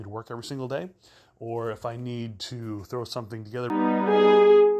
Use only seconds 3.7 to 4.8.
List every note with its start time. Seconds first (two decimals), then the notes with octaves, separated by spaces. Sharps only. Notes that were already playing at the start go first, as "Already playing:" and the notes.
Already playing: G3 B3 D#4
4.08 G#4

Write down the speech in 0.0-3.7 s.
me to work every single day. Or if I need to throw something together